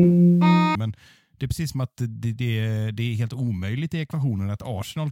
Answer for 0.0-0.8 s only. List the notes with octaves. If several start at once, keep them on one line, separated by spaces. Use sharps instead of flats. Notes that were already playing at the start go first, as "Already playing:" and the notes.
Already playing: F3
D#4